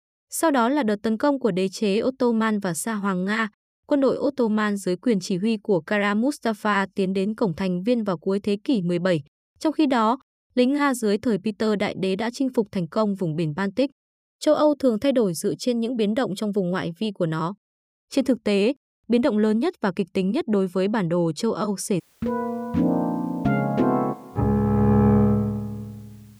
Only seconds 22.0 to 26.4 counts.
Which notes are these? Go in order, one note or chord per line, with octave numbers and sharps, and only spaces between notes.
A#3 B4
F3 A#3 C4 D4 D#4
C#3 G#3 C#4 F5
B3 C4 E4 F#4 A4 C5
C#2 A2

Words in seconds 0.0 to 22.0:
Sau đó là đợt tấn công của đế chế Ottoman và Sa Hoàng Nga, quân đội Ottoman dưới quyền chỉ huy của Kara Mustafa tiến đến cổng thành viên vào cuối thế kỷ 17. Trong khi đó, lính Nga dưới thời Peter Đại Đế đã chinh phục thành công vùng biển Baltic. Châu Âu thường thay đổi dựa trên những biến động trong vùng ngoại vi của nó. Trên thực tế, biến động lớn nhất và kịch tính nhất đối với bản đồ châu Âu xảy